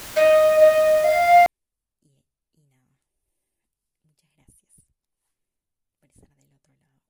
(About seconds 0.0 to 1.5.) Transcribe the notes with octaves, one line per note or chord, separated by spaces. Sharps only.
D#5
D#5
F5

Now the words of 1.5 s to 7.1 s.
Y, y nada, muchas gracias por estar del otro lado.